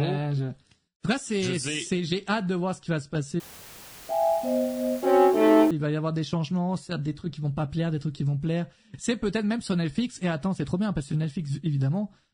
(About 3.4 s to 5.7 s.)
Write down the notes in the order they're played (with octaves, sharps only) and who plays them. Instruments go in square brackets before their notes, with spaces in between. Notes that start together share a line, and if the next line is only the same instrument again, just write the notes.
[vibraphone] E5 G5 G#5
B3 C5 D#5
[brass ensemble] C4 C#4 [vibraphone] F#4 C#5
[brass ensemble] C3 A3 [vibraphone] D#4